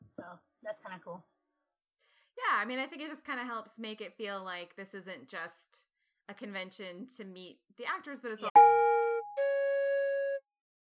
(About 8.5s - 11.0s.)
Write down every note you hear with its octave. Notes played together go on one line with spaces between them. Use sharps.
A#4 G#5
C#5